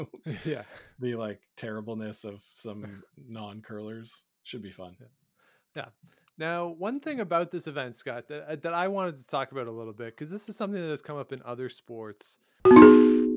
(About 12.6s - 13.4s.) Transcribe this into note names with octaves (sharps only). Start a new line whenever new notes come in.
F#4
B3
D#4
G#4